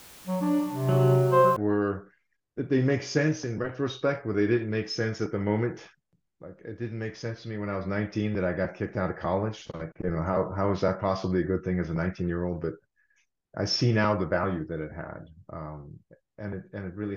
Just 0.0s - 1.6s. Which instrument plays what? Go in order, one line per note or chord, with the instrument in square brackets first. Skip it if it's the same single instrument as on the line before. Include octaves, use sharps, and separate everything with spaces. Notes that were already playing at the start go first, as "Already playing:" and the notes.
[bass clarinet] F#3
D4
C3
[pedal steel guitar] F#3
[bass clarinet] C5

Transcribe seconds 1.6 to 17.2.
were that they make sense in retrospect, where they didn't make sense at the moment. Like it didn't make sense to me when I was 19 that I got kicked out of college. Like you know how how is that possibly a good thing as a 19 year old? But I see now the value that it had. Um, and it and it really